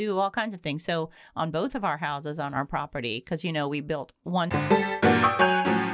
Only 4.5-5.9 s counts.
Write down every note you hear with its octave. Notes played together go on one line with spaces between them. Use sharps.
G#1 D3
G3 A4 A5
G2 A#2 E3 A#3 D4 F#4
G5 C#6 D#6 E6
F#3 C#5 G#5 F#6 G6 F7
A2 F3 F#3 C#4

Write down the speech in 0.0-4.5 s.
do all kinds of things. So on both of our houses on our property, because you know we built one